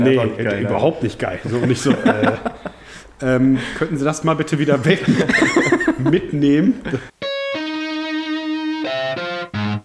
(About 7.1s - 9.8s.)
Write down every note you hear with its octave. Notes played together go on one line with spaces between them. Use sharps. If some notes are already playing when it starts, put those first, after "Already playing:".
C#5
D#4
C5 E5
F4 C5
G#2